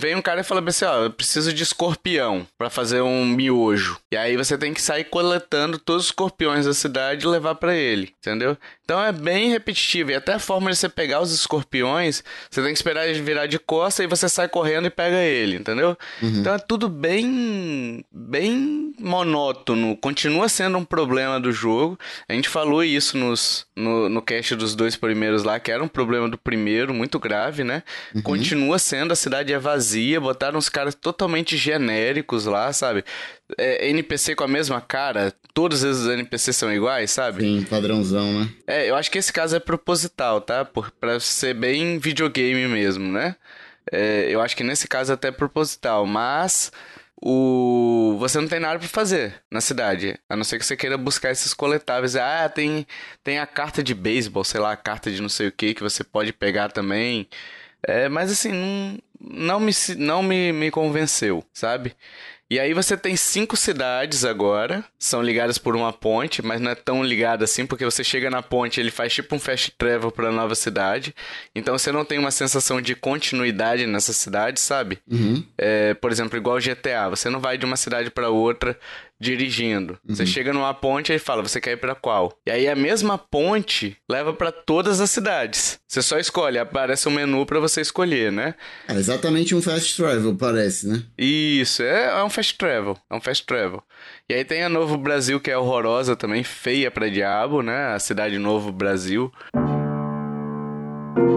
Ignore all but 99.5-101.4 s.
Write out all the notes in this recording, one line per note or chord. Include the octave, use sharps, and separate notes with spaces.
D2 D3 A3
C3 F3 A#3 F4 A#4